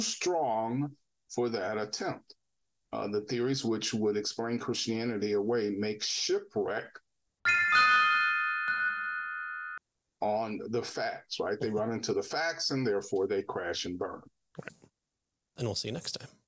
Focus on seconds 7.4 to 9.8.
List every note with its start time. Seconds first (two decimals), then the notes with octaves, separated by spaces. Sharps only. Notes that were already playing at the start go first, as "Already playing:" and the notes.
7.45 F6 A6 C7 D#7
7.72 D#6 F6 F#6 G7
8.68 F#6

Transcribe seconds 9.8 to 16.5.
on the facts. Right? They run into the facts and therefore they crash and burn. Right. And we'll see you next time.